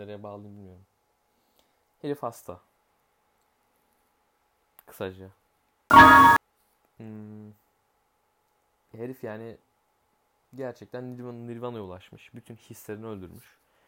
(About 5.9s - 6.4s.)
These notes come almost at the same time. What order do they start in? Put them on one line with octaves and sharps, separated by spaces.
F6 C#6 A#5 G#6 D#6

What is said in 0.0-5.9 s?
nereye bağlayayım bilmiyorum. Herif hasta. Kısaca.